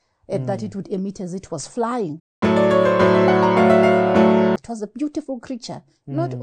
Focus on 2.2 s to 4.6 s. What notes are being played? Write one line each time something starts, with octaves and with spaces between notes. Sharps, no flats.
A2 F#3 A3
D5
C#5
C5
A2 F#3 A3 C5
E5
F#5
A#5
A2 F#3 A3 F5
E5
F5
A2 F#3 A3